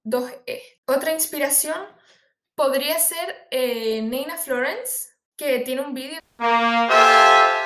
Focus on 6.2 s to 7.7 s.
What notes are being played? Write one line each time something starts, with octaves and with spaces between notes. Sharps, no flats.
A#3
F4 G4 A4 C5 E5 G#5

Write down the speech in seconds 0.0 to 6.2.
dos E. Otra inspiración podría ser eh, Nina Florence, que tiene un vídeo